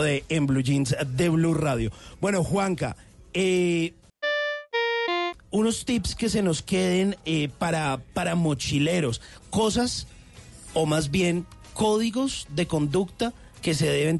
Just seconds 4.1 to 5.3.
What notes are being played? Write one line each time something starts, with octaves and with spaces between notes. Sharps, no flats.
D5
A#4
F4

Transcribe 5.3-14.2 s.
unos tips que se nos queden eh, para, para mochileros, cosas o más bien códigos de conducta que se deben